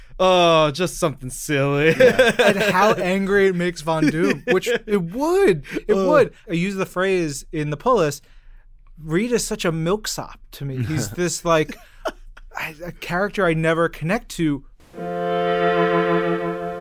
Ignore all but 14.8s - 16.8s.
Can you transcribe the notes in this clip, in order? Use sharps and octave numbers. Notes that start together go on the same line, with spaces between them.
F3 A4